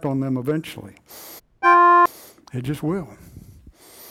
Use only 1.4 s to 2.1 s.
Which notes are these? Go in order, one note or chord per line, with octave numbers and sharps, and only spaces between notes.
F4 G5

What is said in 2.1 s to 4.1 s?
It just will.